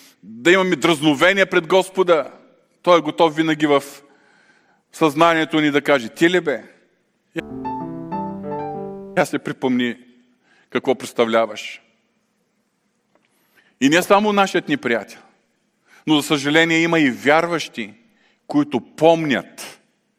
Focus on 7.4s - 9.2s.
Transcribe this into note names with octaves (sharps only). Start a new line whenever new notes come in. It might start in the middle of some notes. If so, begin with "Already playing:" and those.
Already playing: D2
C3
A5
E3
G2 A5
D3
A5
G5
G3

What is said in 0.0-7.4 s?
да имаме дразновение пред Господа, той е готов винаги в съзнанието ни да каже, ти ли бе? И